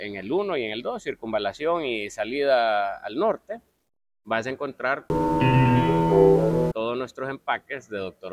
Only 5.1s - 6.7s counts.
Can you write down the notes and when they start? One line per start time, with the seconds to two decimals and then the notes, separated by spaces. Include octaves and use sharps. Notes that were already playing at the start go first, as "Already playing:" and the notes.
Already playing: E2 D#3
5.41 C3
5.54 C3
5.65 B2
5.76 E3
5.88 E2
6.11 G2
6.35 A2
6.50 B2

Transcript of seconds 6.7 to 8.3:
todos nuestros empaques de Doctor